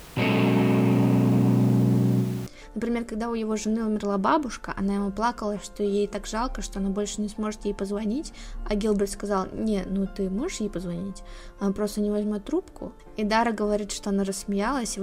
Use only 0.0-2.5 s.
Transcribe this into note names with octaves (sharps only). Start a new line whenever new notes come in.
B2 F#3 G#3 A3 C#4 A4